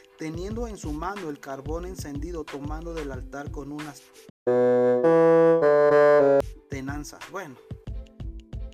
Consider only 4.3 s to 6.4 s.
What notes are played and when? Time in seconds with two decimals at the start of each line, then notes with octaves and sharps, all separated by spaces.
4.47 B2
5.04 E3
5.62 D3
5.91 D3
6.19 C#3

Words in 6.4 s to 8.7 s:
tenanzas. Bueno,